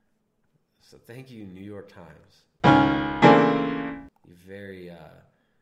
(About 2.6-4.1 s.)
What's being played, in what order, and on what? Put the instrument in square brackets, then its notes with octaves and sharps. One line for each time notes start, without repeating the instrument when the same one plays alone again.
[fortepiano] C#2 D#3 C#4 G#5 F6
C#3 E3 A3 A#3 C4 D4